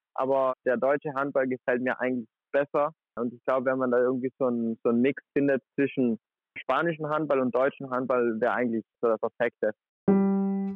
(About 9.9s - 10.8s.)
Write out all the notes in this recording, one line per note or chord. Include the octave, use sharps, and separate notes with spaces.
G3